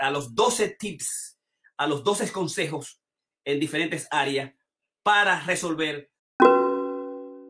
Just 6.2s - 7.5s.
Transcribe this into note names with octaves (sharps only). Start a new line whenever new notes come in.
C#4 F#4 B4